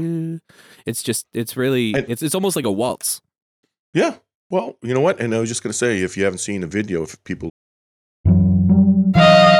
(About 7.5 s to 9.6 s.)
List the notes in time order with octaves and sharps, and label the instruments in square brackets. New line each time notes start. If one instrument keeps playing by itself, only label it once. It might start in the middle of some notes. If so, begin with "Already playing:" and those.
[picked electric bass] F#2 E3 F#3
F#3 G3
[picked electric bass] E3 F#3 [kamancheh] D#5 F5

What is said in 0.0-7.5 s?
do. It's just it's really And- it's it's almost like a waltz. Yeah. Well, you know what? And I was just going to say, if you haven't seen the video, if people